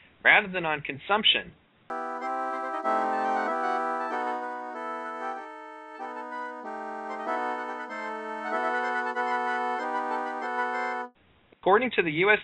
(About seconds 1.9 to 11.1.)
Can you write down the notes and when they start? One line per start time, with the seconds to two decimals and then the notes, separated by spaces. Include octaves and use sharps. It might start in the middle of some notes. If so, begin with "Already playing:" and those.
Already playing: B3 E4 G4
2.20 C4 E4 G4 C5 C6
2.52 C4 C5
2.62 C4 C5
2.73 D#4 D#5
2.84 A3 C4 D#4 E4 G4 E5
3.12 A5
3.24 G5
3.35 F#5
3.46 B3 E4 G4 E5
3.62 F#4 F#5
4.00 A5
4.10 B3 D#4 F#4 G4 A4 G5
4.26 A4
4.41 B4
4.73 B3 E4 A4
5.05 B4
5.20 G4 G5
5.36 D#4 A4
5.94 A5
5.99 B3 D#4 G4 A4 G5
6.15 A4 A5
6.31 B4 B5
6.63 A3 D#4 G4
7.09 C5 C6
7.19 D#5
7.26 B3 D#4 E4 F#4 A4 E5
7.58 F#4 F#5
7.67 G4 G5
7.79 B4 B5
7.89 A3 D#4 A4 C5 C6
8.44 F#5
8.52 B3 E4 F#4 A4 E5
8.62 E4 E5
8.73 B4 B5
8.83 C5 C6
8.94 B4 B5
9.05 A4 A5
9.15 B3 F#4 A4 B4 B5
9.26 C6
9.30 B4 B5
9.47 B4 B5
9.78 B3 D#4 G4 C5 C6
9.94 B4 B5
10.10 A4 A5
10.26 B4 B5
10.41 B3 F#4 A4 C5 C6
10.57 B4 B5
10.73 C5 C6